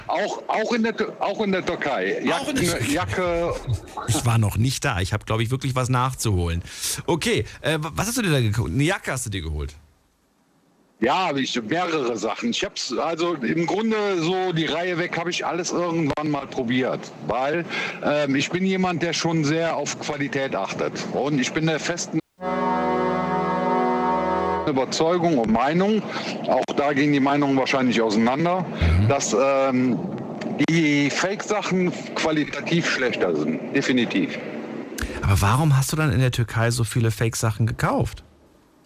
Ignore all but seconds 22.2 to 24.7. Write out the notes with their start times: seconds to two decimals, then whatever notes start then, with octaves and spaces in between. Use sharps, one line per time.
22.40 E2 F#3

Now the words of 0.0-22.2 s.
Auch, auch, in der, Tür- auch in der Türkei. Jacken, Jacke, Ich war noch nicht da. Ich habe, glaube ich, wirklich was nachzuholen. Okay, äh, was hast du dir da geholt? Eine Jacke hast du dir geholt. Ja, ich mehrere Sachen. Ich habe also im Grunde so die Reihe weg habe ich alles irgendwann mal probiert, weil ähm, ich bin jemand, der schon sehr auf Qualität achtet und ich bin der festen